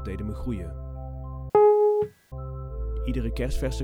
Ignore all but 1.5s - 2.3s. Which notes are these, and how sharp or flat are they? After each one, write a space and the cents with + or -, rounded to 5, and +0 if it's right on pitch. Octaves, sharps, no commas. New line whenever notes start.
G#4 +15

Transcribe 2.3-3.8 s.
Iedere kerstverse